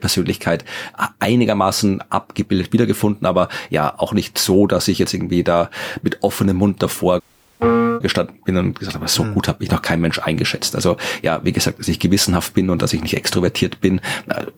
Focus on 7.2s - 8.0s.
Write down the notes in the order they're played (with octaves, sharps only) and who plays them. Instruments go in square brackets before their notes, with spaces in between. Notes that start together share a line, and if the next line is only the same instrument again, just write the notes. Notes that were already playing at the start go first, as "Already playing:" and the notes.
[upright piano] A#2 [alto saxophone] A#3